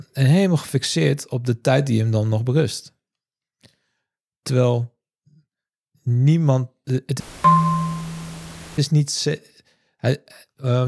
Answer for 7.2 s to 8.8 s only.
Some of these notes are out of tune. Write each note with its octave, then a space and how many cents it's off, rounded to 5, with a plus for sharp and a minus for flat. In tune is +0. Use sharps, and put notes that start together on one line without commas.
E3 -10 C6 +0